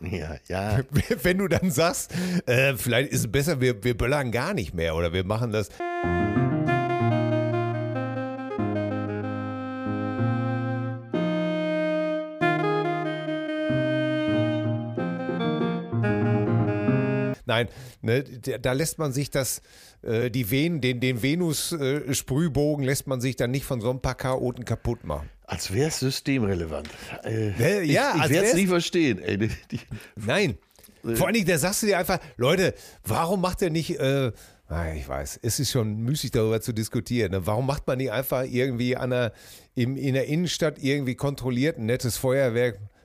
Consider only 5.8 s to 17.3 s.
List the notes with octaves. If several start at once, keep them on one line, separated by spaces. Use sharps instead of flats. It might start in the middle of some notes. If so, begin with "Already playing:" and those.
Already playing: F4
F2
G#2
C3
D#3
C3 F4
F4
A#2
D#4
D#4
F4
D#4
C4
C4
C4
G#4
G#2 F4
D#4
C4
G#3
C4
G#2
A#2
F3 D#4
D#3 F4
F4
G#4
F4
D#4
D#4
D#4
C3
G#2
A#2
A#2
F3 C4
C4
F3
D#3 A#3
F3 A#3
A#2
G#3
G#2
A#2 G#3
G#2
A#2 F3
G#2
G#3
C3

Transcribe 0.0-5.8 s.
Ja, ja. Wenn du dann sagst, äh, vielleicht ist es besser, wir, wir böllern gar nicht mehr oder wir machen das.